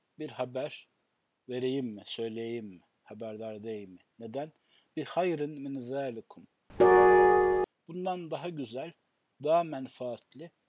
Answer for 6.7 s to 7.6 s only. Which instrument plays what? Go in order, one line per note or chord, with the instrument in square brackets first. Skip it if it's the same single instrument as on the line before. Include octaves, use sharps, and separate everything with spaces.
[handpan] F#4 A#4 D5 [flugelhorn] G#4